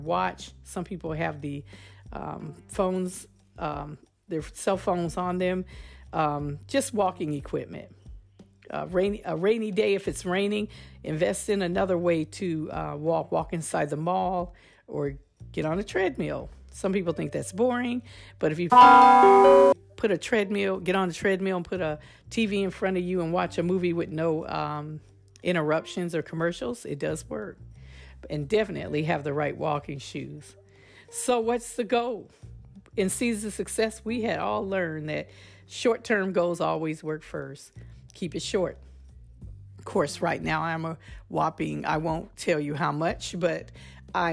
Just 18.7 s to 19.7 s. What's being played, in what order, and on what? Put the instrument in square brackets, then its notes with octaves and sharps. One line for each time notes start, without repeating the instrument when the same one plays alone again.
[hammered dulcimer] B3
[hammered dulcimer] C#4 [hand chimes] G5
[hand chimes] G5
G4
C#5